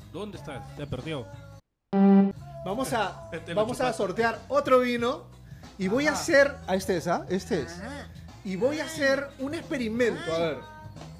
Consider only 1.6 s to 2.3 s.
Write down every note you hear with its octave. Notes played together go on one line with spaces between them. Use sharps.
G3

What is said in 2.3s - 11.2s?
Vamos a, vamos a sortear otro vino y voy a hacer... Ah, este es, ¿ah? Este es. Y voy a hacer un experimento, a ver.